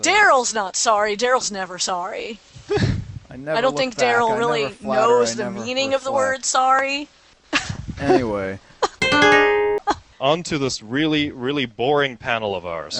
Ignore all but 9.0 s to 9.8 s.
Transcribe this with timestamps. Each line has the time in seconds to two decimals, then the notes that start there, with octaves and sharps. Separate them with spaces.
9.02 C5
9.12 D4
9.22 G#4
9.32 D#4